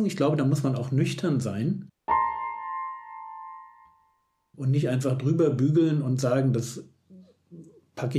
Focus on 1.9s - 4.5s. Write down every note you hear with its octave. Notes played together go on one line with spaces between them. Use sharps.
A5 A#5 C6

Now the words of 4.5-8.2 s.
und nicht einfach drüber bügeln und sagen, das packe